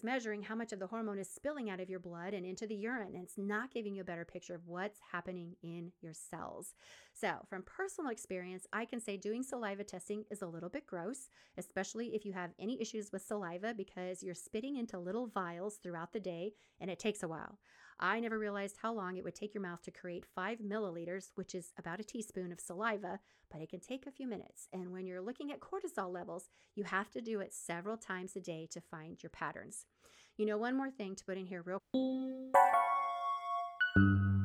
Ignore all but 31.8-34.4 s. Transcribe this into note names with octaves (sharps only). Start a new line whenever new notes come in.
C4
C#5 F#5 G5 A5 B5 C#6
F5 C#6
F#6
G2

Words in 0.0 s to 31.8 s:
measuring how much of the hormone is spilling out of your blood and into the urine. And it's not giving you a better picture of what's happening in your cells. So, from personal experience, I can say doing saliva testing is a little bit gross, especially if you have any issues with saliva because you're spitting into little vials throughout the day and it takes a while. I never realized how long it would take your mouth to create five milliliters, which is about a teaspoon of saliva, but it can take a few minutes. And when you're looking at cortisol levels, you have to do it several times a day to find your patterns. You know, one more thing to put in here, real